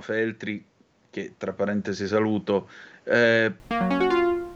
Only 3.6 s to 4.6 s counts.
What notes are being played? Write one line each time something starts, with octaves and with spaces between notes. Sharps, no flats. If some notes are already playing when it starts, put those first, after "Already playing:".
A#3
F#3
C#4
F#4
F4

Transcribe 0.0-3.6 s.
Feltri, che tra parentesi saluto, eh,